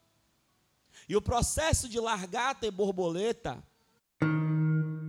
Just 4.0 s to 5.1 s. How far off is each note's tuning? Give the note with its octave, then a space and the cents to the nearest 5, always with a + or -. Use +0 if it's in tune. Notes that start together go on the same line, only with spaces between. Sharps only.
D#3 +10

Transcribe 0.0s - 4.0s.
E o processo de largata e borboleta,